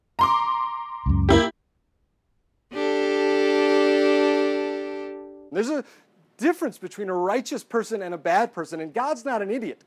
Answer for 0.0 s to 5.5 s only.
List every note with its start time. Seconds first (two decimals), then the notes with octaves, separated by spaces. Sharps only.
0.19 A#5 C6 D6
1.06 C#2 F#2
1.29 A#3 E4 G4
2.73 D4 G4 A4